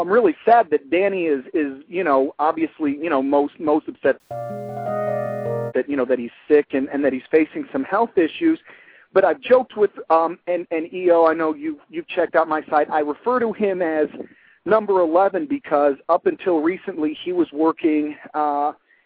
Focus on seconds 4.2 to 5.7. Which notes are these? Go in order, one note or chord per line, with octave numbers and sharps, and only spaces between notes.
B2 D5 F5
G#3
B2 F#5
F5
G#3 D#5 F#5
B2 D5 F5
G#3
B2 A#4 D5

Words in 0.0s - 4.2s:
I'm really sad that Danny is is you know obviously you know most most upset